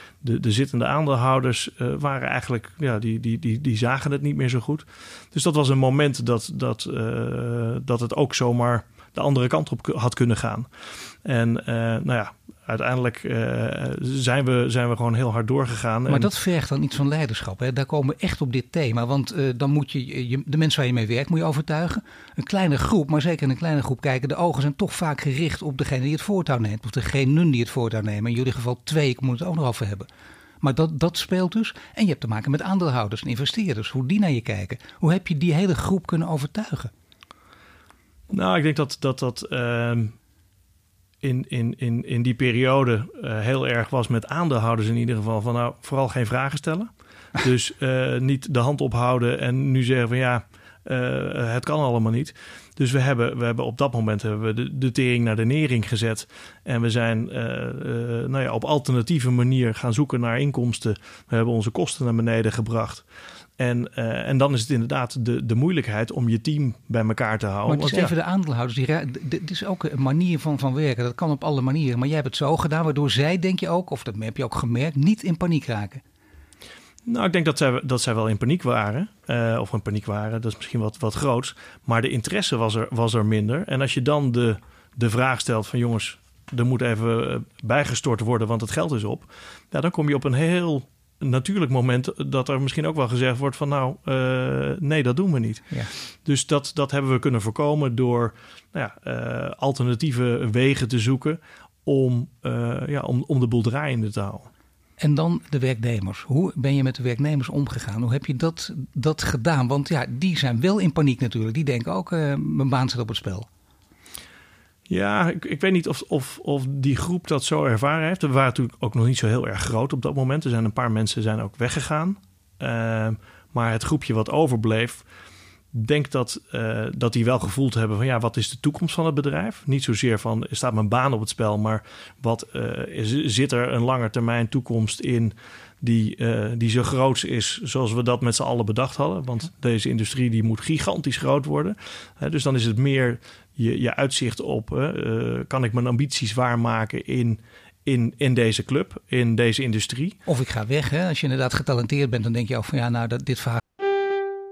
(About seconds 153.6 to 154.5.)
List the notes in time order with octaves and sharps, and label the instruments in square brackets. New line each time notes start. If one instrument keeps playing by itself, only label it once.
[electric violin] G4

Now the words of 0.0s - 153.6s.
De, de zittende aandeelhouders waren eigenlijk, ja, die, die, die, die zagen het niet meer zo goed. Dus dat was een moment dat, dat, dat het ook zomaar de andere kant op had kunnen gaan. En eh, nou ja, uiteindelijk uh, zijn, we, zijn we gewoon heel hard doorgegaan. Maar dat vergt dan iets van leiderschap. Hè? Daar komen we echt op dit thema. Want uh, dan moet je, je, de mensen waar je mee werkt, moet je overtuigen. Een kleine groep, maar zeker in een kleine groep kijken. De ogen zijn toch vaak gericht op degene die het voortouw neemt. Of degene die het voortouw nemen. In jullie geval twee, ik moet het ook nog over hebben. Maar dat, dat speelt dus. En je hebt te maken met aandeelhouders en investeerders. Hoe die naar je kijken. Hoe heb je die hele groep kunnen overtuigen? Nou, ik denk dat dat, dat uh, in, in, in, in die periode uh, heel erg was met aandeelhouders in ieder geval. Van nou, vooral geen vragen stellen. Dus uh, niet de hand ophouden en nu zeggen van ja, uh, het kan allemaal niet. Dus we hebben, we hebben op dat moment hebben we de, de tering naar de nering gezet. En we zijn nou ja, op alternatieve manier gaan zoeken naar inkomsten. We hebben onze kosten naar beneden gebracht. En, uh, en dan is het inderdaad de, de moeilijkheid om je team bij elkaar te houden. Maar het is even de aandeelhouders. Die, dit is ook een manier van, van werken. Dat kan op alle manieren. Maar jij hebt het zo gedaan, waardoor zij, denk je ook, of dat heb je ook gemerkt, niet in paniek raken. Nou, ik denk dat zij, dat zij wel in paniek waren. Uh, of in paniek waren, dat is misschien wat, wat groots. Maar de interesse was er, was er minder. En als je dan de, de vraag stelt van jongens, er moet even eh, bijgestort worden, want het geld is op. Ja, dan kom je op een heel natuurlijk moment dat er misschien ook wel gezegd wordt van nou, uh, nee, dat doen we niet. Ja. Dus dat, dat hebben we kunnen voorkomen door nou ja, uh, alternatieve wegen te zoeken om, uh, ja, om, om de boel draaiende te houden. En dan de werknemers. Hoe ben je met de werknemers omgegaan? Hoe heb je dat, dat gedaan? Want ja, die zijn wel in paniek natuurlijk. Die denken ook, mijn baan zit op het spel. Ja, ik, ik weet niet of, of, of die groep dat zo ervaren heeft. We waren natuurlijk ook nog niet zo heel erg groot op dat moment. Er zijn een paar mensen zijn ook weggegaan. Uh, maar het groepje wat overbleef, denk dat, uh, dat die wel gevoeld hebben van ja, wat is de toekomst van het bedrijf? Niet zozeer van staat mijn baan op het spel, maar wat uh, is, zit er een lange termijn toekomst in die, uh, die zo groot is zoals we dat met z'n allen bedacht hadden. Want deze industrie die moet gigantisch groot worden. dus dan is het meer je, je uitzicht op, uh, kan ik mijn ambities waarmaken in, in, in deze club, in deze industrie. Of ik ga weg. Hè? Als je inderdaad getalenteerd bent, dan denk je ook van ja, nou, dat, dit verhaal